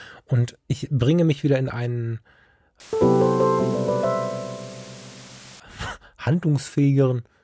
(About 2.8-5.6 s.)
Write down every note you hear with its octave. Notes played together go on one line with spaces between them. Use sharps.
A4
C3 F#3 B3 E4 G4 B4
A4 C5
A4 C5
B2 G3 C4 C5 E5
B4 D5
B4 D5
C5 E5